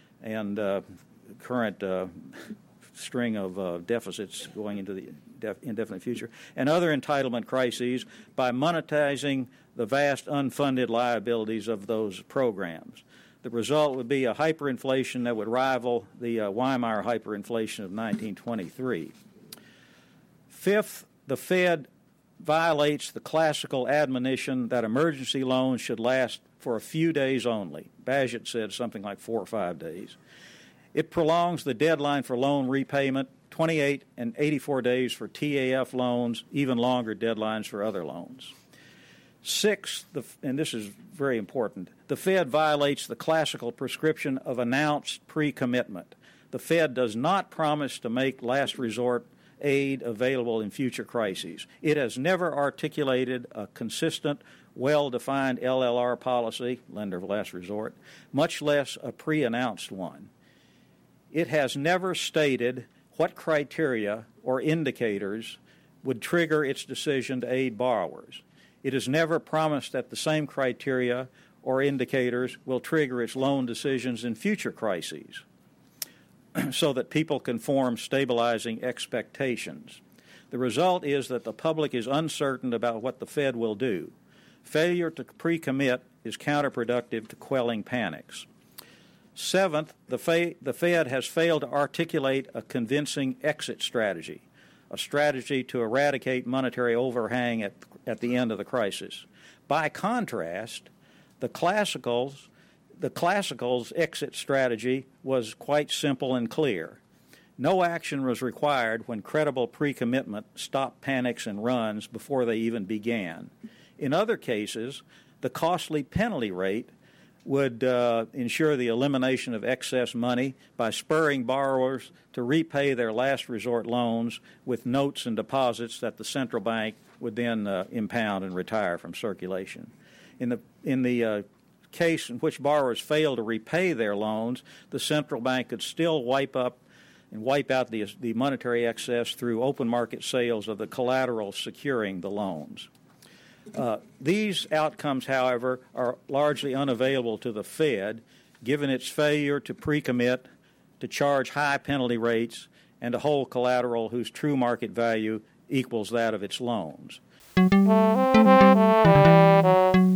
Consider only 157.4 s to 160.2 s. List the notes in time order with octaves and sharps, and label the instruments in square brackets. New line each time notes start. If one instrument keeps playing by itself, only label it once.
[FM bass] F#3
G3
[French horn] A3
C4
[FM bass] A3
[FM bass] G3 [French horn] C4
[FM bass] G3
[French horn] A3
[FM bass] E3 [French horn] G3
[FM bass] D3
E3
[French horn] F#3
[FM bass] F#3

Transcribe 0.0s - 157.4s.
and uh, current uh, string of uh, deficits going into the def- indefinite future, and other entitlement crises by monetizing the vast unfunded liabilities of those programs. The result would be a hyperinflation that would rival the uh, Weimar hyperinflation of 1923. Fifth, the Fed violates the classical admonition that emergency loans should last for a few days only. Bagehot said something like four or five days. It prolongs the deadline for loan repayment 28 and 84 days for TAF loans, even longer deadlines for other loans. Six, the, and this is very important, the Fed violates the classical prescription of announced pre commitment. The Fed does not promise to make last resort aid available in future crises. It has never articulated a consistent, well defined LLR policy, lender of last resort, much less a pre announced one. It has never stated what criteria or indicators would trigger its decision to aid borrowers. It has never promised that the same criteria or indicators will trigger its loan decisions in future crises so that people can form stabilizing expectations. The result is that the public is uncertain about what the Fed will do. Failure to pre commit is counterproductive to quelling panics. Seventh, the, the Fed has failed to articulate a convincing exit strategy a strategy to eradicate monetary overhang at, at the end of the crisis. By contrast, the classicals the classicals exit strategy was quite simple and clear. No action was required when credible pre-commitment stopped panics and runs before they even began. In other cases, the costly penalty rate would uh, ensure the elimination of excess money by spurring borrowers to repay their last resort loans with notes and deposits that the central bank would then uh, impound and retire from circulation. In the in the uh, case in which borrowers fail to repay their loans, the central bank could still wipe up and wipe out the, the monetary excess through open market sales of the collateral securing the loans. Uh, these outcomes, however, are largely unavailable to the Fed given its failure to pre commit, to charge high penalty rates, and to hold collateral whose true market value equals that of its loans.